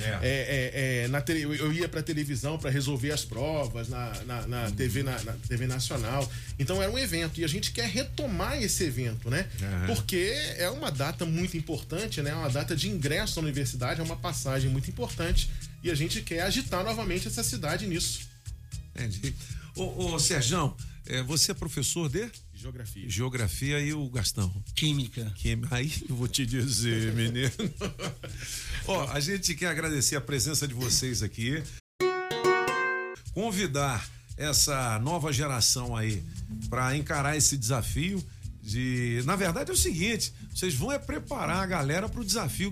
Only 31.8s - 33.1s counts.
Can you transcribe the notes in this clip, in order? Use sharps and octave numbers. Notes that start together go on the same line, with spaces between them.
F#4
A#3
F#4
C5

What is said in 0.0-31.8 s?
É. É, é, é, na eu- ia pra televisão para resolver as provas, na, na, na TV, na, na TV Nacional. Então era um evento. E a gente quer retomar esse evento, né? Aham. Porque é uma data muito importante, né? É uma data de ingresso à universidade, é uma passagem muito importante. E a gente quer agitar novamente essa cidade nisso. Entendi. Ô, ô Serjão, é, você é professor de? Geografia. Geografia e o Gastão? Química. Química. Aí eu vou te dizer, menino. Ó, a gente quer agradecer a presença de vocês aqui,